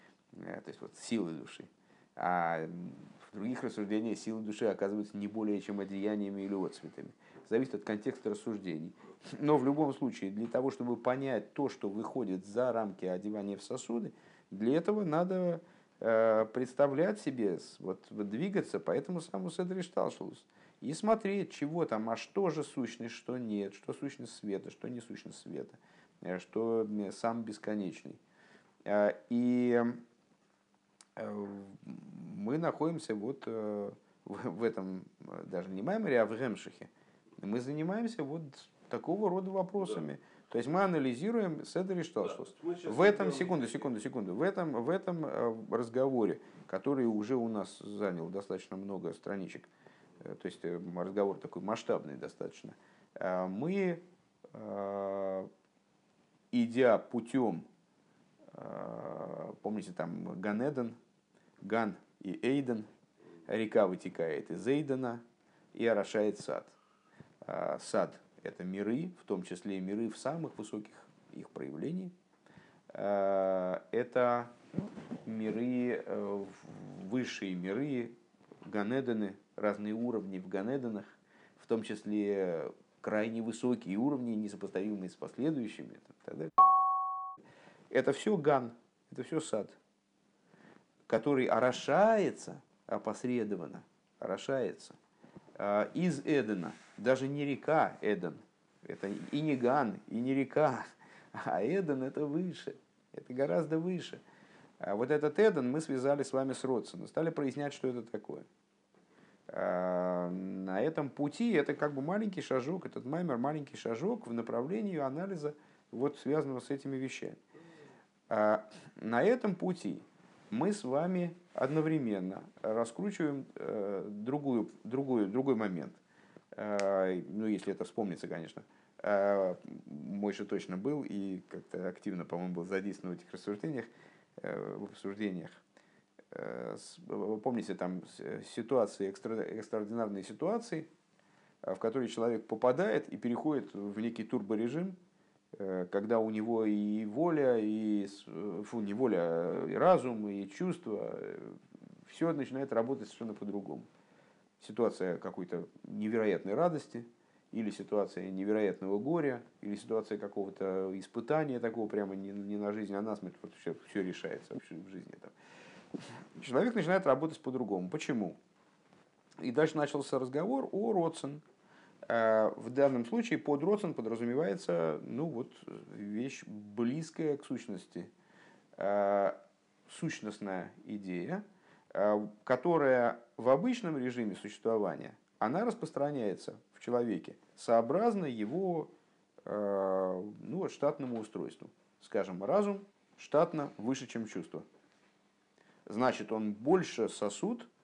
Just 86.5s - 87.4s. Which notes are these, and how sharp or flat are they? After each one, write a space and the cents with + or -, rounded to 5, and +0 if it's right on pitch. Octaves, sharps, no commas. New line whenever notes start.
F#5 +45 C#6 +0